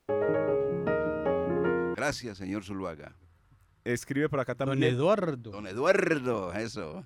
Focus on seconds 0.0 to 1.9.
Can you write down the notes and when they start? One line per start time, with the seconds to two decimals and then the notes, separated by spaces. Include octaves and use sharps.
0.08 G#2 G#4 C#5
0.21 A#4 D#5
0.29 D#3
0.34 G#4 C#5
0.48 C#2 G#4 C#5
0.67 C#3 F3
0.86 D#2 A#4 D#5
1.06 D#3
1.25 F2 G#4 C#5
1.45 C#3 F3 F4
1.56 G#4
1.64 F2 F4 A#4